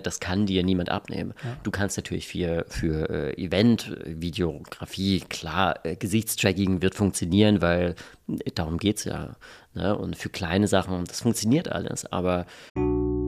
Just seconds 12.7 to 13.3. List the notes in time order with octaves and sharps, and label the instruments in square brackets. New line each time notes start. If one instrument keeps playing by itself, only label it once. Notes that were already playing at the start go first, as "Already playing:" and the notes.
[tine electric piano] C2 B2 F#3 D4 F#4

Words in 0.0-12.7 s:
das kann dir niemand abnehmen. Ja. Du kannst natürlich für, für äh, Event, Videografie, klar, äh, Gesichtstracking wird funktionieren, weil äh, darum geht es ja. Ne? Und für kleine Sachen, das funktioniert alles, aber